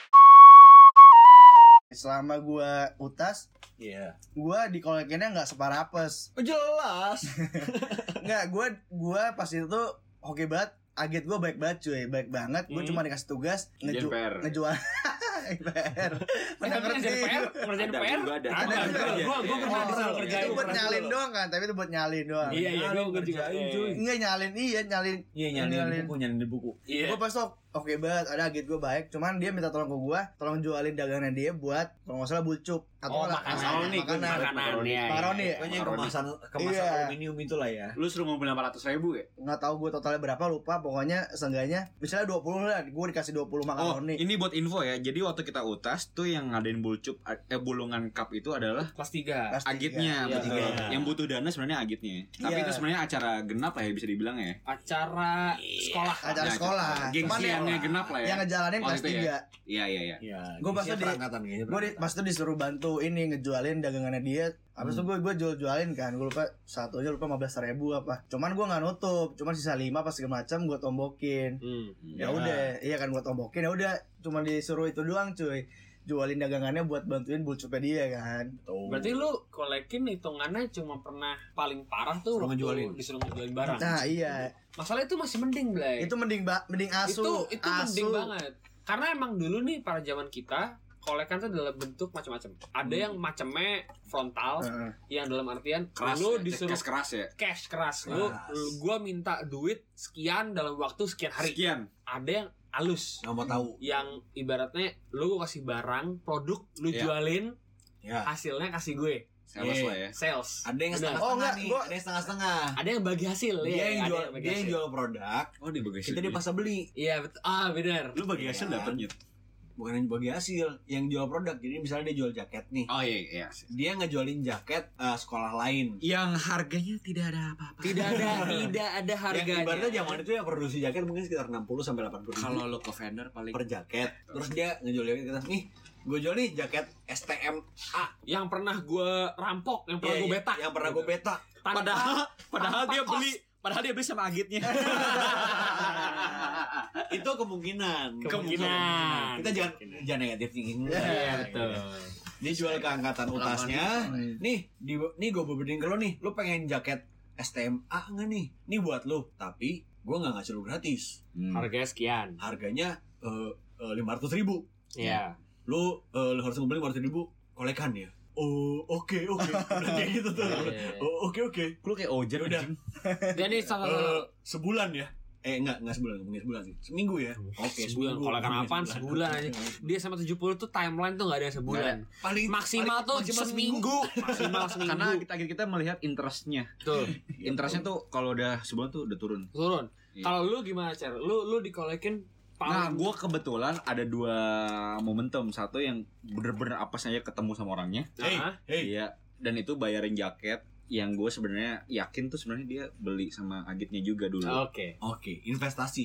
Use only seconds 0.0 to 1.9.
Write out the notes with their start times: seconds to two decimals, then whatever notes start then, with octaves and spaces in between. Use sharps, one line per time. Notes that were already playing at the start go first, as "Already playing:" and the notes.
0.14 C#6
0.96 C#6
1.12 A#5
1.25 B5
1.51 B5
1.56 A#5